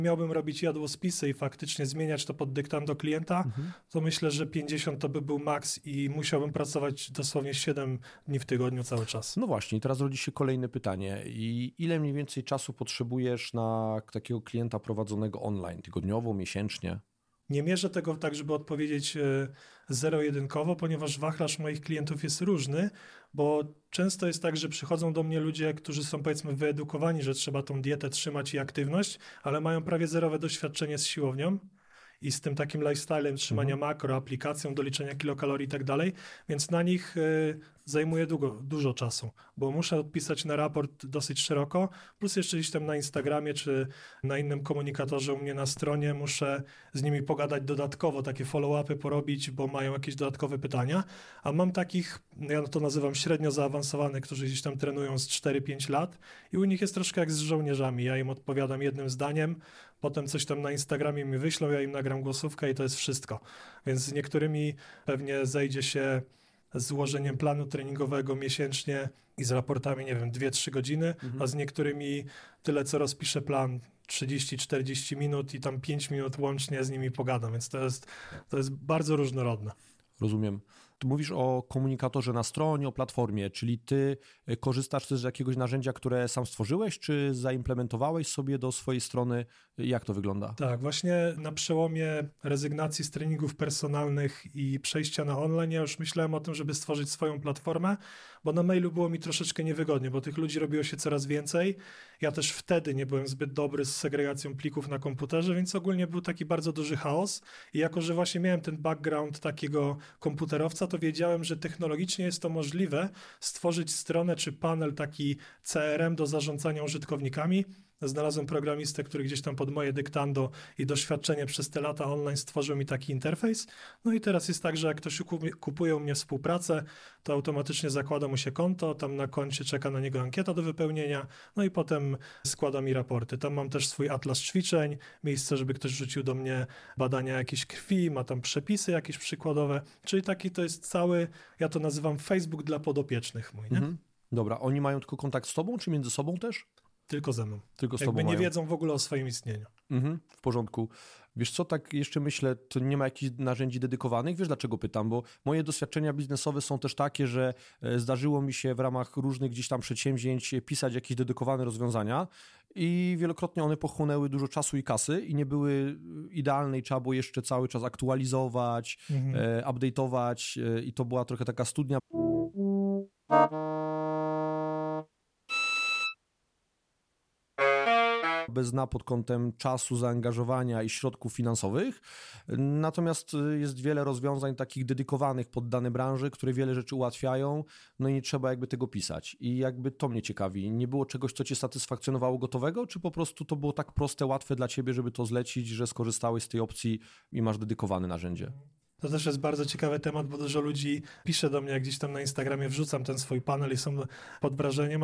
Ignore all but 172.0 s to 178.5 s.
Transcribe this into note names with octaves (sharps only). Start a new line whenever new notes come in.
D#2 A#2 E4
G3
D3 A#3 D#4
D#3
E6
C#3
A#3
E3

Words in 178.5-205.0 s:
bez dna pod kątem czasu, zaangażowania i środków finansowych. Natomiast e, jest wiele rozwiązań takich dedykowanych pod dane branży, które wiele rzeczy ułatwiają, no i nie trzeba jakby tego pisać. I jakby to mnie ciekawi. Nie było czegoś, co cię satysfakcjonowało gotowego, czy po prostu to było tak proste, łatwe dla ciebie, żeby to zlecić, że skorzystałeś z tej opcji i masz dedykowane narzędzie? To też jest bardzo ciekawy temat, bo dużo ludzi pisze do mnie, jak gdzieś tam na Instagramie wrzucam ten swój panel i są pod wrażeniem,